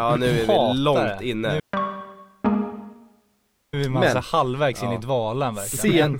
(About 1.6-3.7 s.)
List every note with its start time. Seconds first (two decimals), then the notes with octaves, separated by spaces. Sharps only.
1.73 G3 C#6
2.44 G#3 A#3 G#4